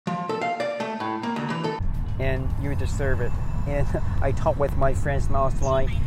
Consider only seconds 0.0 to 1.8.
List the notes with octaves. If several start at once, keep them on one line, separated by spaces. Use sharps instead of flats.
F3
A4
F5
D5
A3
A2
A#3
D2
E3
A4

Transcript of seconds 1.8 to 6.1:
and you deserve it. And I talked with my friends last night.